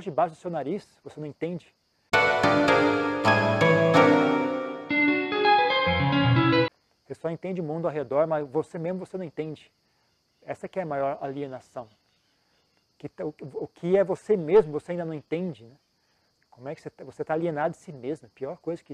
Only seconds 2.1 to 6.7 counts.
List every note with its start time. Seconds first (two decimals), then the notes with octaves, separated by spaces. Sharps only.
2.13 F#4 A4 B4 D5 E5 F#5
2.43 D4 F4 G4 D5 D#5
2.68 D4 F4 G#4 A#4 C5 D5
3.24 A2 G3 A3 G#4 G#5
3.61 E3 C#5
3.94 C4 D4 F#4 G4 A#4
4.90 D4
5.08 F#4
5.32 G#4
5.45 G#5
5.59 B4
5.70 C5
5.87 F2
6.00 C#3
6.12 C#4
6.24 B2
6.36 E4
6.52 B4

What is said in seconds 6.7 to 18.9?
Você só entende o mundo ao redor, mas você mesmo você não entende. Essa que é a maior alienação. Que, tá, o, que é você mesmo, você ainda não entende. Né? Como é que você está tá alienado de si mesmo? A pior coisa que